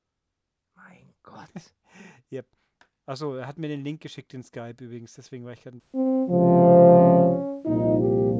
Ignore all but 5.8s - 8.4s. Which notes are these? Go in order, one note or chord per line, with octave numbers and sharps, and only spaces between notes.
C4
C#2 C3 F3
C4
C#4
C2 A#2 F3 D#4
G4